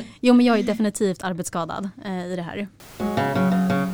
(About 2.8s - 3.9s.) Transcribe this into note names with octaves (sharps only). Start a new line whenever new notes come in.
F#3 G#3
C#3
C#3 F#3
C#3
C#3